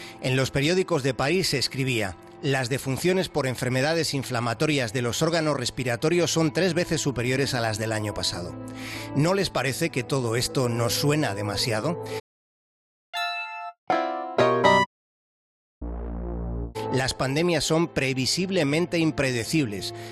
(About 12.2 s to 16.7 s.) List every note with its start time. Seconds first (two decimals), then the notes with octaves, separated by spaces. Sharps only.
13.14 F5 A5 E6
13.90 C4 E4 F4 D5 F#5
14.38 B2 F4 G4 A#4 C#5 D#5 E5 G5
14.64 F#2 G3 D5 D#5 A#5 B5
15.81 A#1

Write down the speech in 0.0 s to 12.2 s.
En los periódicos de París se escribía, las defunciones por enfermedades inflamatorias de los órganos respiratorios son tres veces superiores a las del año pasado. ¿No les parece que todo esto nos suena demasiado?